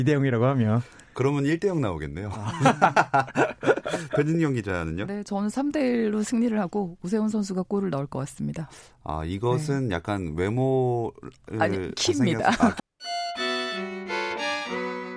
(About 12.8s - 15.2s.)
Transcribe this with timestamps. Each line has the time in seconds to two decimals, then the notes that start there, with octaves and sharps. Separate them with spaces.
13.02 F5 F#6
13.36 B3 F#4 E5 F#6 A6
13.75 G3 F#4
14.07 F4 A4 B4 C#5
14.39 D4 D5 G#5 A#5 D6
14.69 F#3 B3 B4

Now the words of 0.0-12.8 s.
2대 0이라고 하면. 그러면 1대0 나오겠네요. 배진경 기자는요? 네, 저는 3대 1로 승리를 하고 우세훈 선수가 골을 넣을 것 같습니다. 아, 이것은 약간 외모를. 네. 아니, 키입니다. 생각-